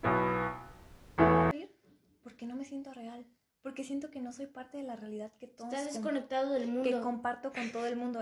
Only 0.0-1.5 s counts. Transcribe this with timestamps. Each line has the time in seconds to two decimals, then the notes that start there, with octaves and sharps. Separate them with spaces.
0.03 B1 B2 B3 E4
1.18 E1 E2 E3 A3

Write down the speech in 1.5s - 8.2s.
ir porque no me siento real, porque siento que no soy parte de la realidad que todos Estás desconectado del mundo. que comparto con todo el mundo.